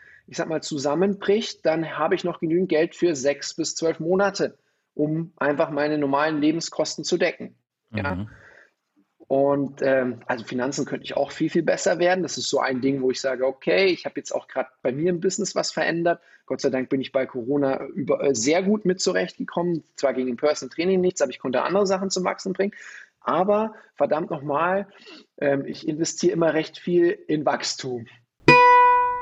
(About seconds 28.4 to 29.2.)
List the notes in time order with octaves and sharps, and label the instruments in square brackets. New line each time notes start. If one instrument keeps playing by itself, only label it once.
[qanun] B4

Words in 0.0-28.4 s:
ich sag mal, zusammenbricht, dann habe ich noch genügend Geld für sechs bis zwölf Monate um einfach meine normalen Lebenskosten zu decken. Ja. Mhm. Und ähm, also Finanzen könnte ich auch viel, viel besser werden. Das ist so ein Ding, wo ich sage, okay, ich habe jetzt auch gerade bei mir im Business was verändert. Gott sei Dank bin ich bei Corona über, äh, sehr gut mit zurechtgekommen. Zwar gegen den Personal Training nichts, aber ich konnte andere Sachen zum Wachsen bringen. Aber verdammt nochmal, ähm, ich investiere immer recht viel in Wachstum